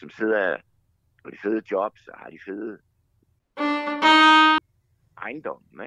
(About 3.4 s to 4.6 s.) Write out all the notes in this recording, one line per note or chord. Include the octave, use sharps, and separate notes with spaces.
D4
D#4